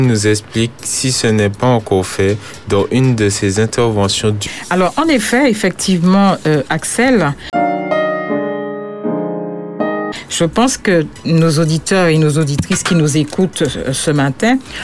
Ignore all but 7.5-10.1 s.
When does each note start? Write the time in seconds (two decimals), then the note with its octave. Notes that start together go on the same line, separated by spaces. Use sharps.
7.53 D#3 F#3 D4 F5
7.91 D#5
8.28 D3 G#3 D4
9.04 D3 F3 G#3 D#4
9.79 D#3 G#3 D#4 D#5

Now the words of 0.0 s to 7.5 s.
nous explique si ce n'est pas encore fait dans une de ses interventions du Alors, en effet, effectivement, euh, Axel,